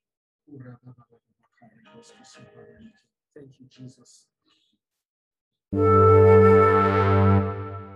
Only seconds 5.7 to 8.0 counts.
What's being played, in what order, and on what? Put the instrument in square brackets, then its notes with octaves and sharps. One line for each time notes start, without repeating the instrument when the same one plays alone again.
[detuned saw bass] G2 [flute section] A4